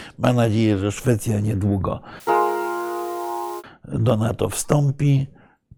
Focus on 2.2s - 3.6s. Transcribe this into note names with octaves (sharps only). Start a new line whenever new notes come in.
G#3 F4 A#4